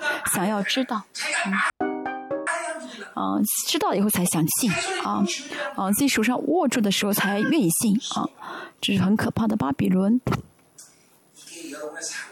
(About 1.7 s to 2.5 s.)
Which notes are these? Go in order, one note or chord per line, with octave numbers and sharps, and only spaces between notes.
C4 D#4 G4 F#5
G5
D#4 G4 C#5